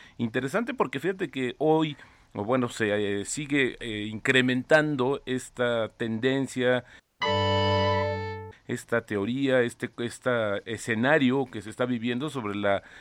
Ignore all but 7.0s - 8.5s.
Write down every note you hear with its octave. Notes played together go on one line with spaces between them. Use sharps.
G2 A4 D5 B5